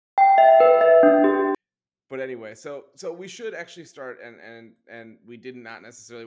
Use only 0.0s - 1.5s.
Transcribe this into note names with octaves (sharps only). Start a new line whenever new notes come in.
G5
E5
B4
E5
D4
G4